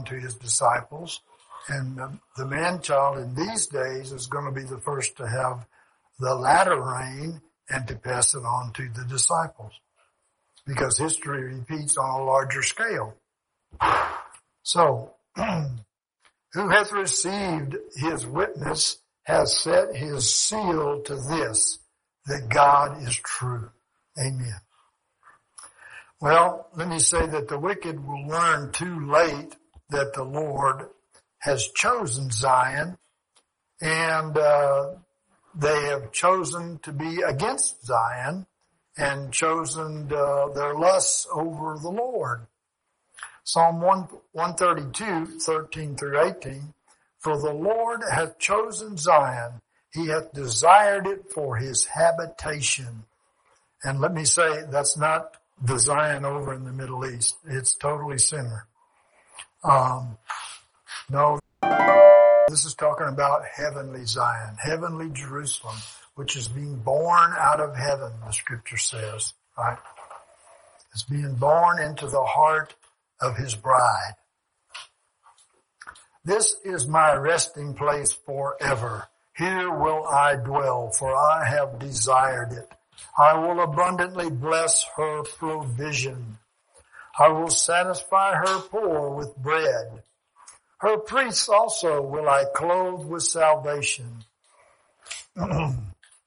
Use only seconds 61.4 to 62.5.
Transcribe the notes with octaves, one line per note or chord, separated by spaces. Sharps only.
G5
F5
B5
D5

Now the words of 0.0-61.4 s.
to his disciples. And the, the man-child in these days is going to be the first to have the latter rain and to pass it on to the disciples because history repeats on a larger scale. So, who hath received his witness has set his seal to this, that God is true. Amen. Well, let me say that the wicked will learn too late that the Lord has chosen Zion and uh, they have chosen to be against Zion and chosen uh, their lusts over the Lord. Psalm 1, 132, 13 through 18 for the Lord hath chosen Zion. He hath desired it for his habitation. And let me say, that's not the Zion over in the Middle East. It's totally Sinai. Um, no,